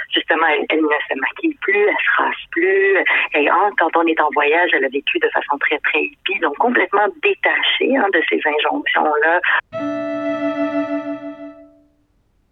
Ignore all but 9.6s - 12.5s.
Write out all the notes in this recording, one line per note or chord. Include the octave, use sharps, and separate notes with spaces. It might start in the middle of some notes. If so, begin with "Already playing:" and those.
D4 E5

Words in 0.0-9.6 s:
justement elle, elle, ne se maquille plus, elle se rase plus, et hein, quand on est en voyage, elle a vécu de façon très très hippie, donc complètement détachée hein, de ces injonctions-là